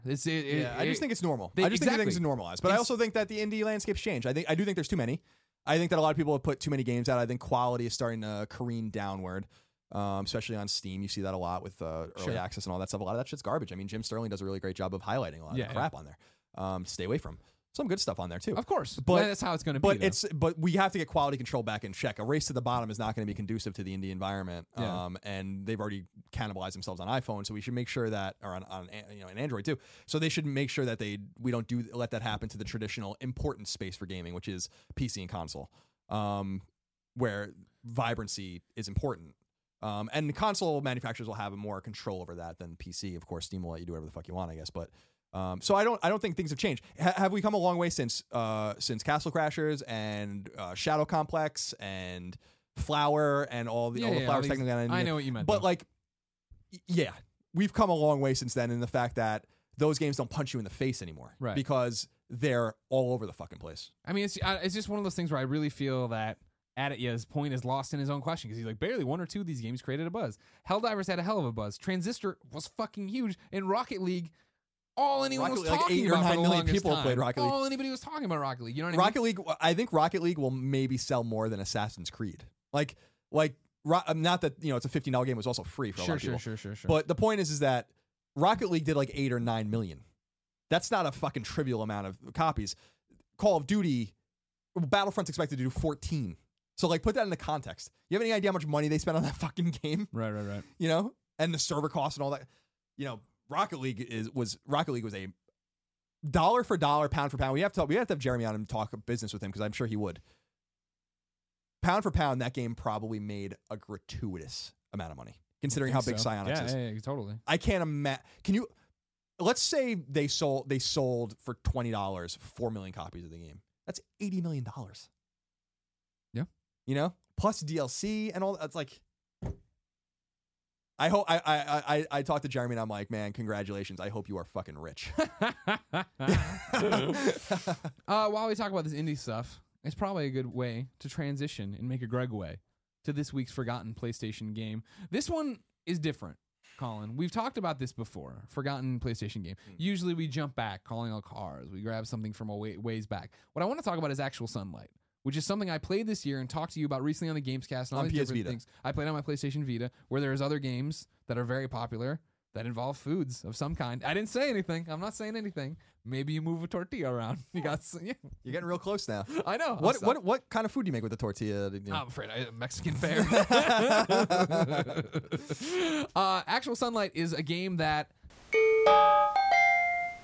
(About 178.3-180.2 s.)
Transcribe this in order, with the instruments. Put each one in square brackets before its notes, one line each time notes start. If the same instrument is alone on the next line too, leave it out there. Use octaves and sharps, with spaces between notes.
[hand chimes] A4 C#7
D5 G#5 D#6
G5
F5 C7